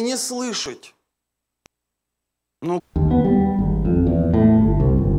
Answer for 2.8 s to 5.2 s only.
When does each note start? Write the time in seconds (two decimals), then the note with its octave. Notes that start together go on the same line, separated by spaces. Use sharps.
2.96 D#2
3.11 B3
3.24 G3
3.59 G#1
3.85 F2
4.07 E2
4.34 A2
4.58 G1
4.80 C2
4.98 G1